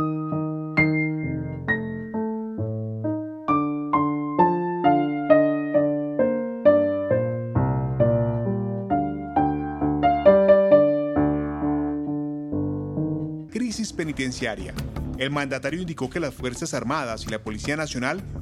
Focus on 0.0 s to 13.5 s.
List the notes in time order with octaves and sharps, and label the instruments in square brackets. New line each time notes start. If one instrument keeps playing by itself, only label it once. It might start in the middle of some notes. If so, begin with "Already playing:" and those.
Already playing: [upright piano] D#3 D#6
D#3
D#3 C7
F1
A3 A#6
A3
A2
D#4
D3 D6
D3 C6
F3 A5
D3 F5
D3 D#5
D3 D5
A#3 C5
G2 D5
A#2 C5
C2
A#2 D5
G3
D2 F5
D2 G5
D2
F5
G3 D5
D5
D3 D5
D2
D3
D3
G1
D#3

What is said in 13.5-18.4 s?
crisis penitenciaria. El mandatario indicó que las Fuerzas Armadas y la Policía Nacional